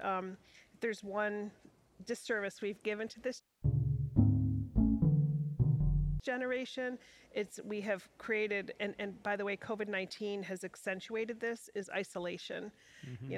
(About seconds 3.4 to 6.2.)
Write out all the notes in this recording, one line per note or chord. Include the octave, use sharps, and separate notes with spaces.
D2 A#2 C#3
D2 G#2 A#3 C4
A1 A3 C#4
D3 E3
B2 D3 D#3
F1 D3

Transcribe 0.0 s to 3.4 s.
um, there's one disservice we've given to this